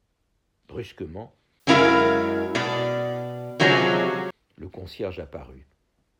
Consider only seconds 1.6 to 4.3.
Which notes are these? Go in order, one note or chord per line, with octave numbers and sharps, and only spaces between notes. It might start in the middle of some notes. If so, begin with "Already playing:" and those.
F#2 F#3 G#3 E4 A#4 F5
B2 D5
C3 F3 F#3 G#3 A3 C#4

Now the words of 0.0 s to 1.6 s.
Brusquement,